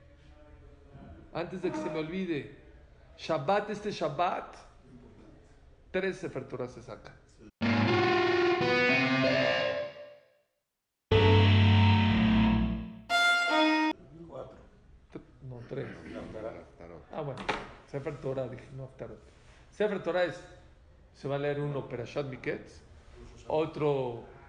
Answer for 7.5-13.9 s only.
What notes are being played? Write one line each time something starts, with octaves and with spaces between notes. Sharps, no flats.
G#2 A#3
F4 F#4
B3
C4 E5
C5 D5
G2 F#3 A3 B3 A4
A#1 A2
F5
D#4